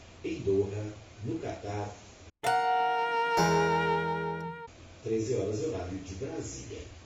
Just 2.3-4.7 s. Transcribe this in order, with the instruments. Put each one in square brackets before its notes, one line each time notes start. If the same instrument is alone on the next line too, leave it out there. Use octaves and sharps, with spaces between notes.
[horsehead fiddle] A#4 [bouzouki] F5 F#5
[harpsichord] E2 G#3